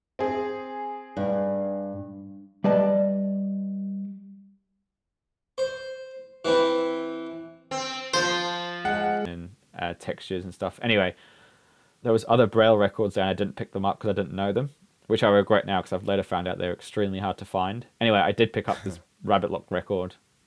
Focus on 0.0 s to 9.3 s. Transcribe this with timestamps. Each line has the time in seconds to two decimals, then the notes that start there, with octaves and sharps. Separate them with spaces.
0.19 C4 G#4
1.17 G2
2.64 G3 B4 D5 D#5 A5
5.58 C5
6.45 E3 C4 E4
7.71 C4
8.14 F3 C5
8.85 G#3 F#5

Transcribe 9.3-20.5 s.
and uh, textures and stuff. Anyway, there was other Braille records and I didn't pick them up because I didn't know them, which I regret now because I've later found out they're extremely hard to find. Anyway, I did pick up this Rabbit Lock record,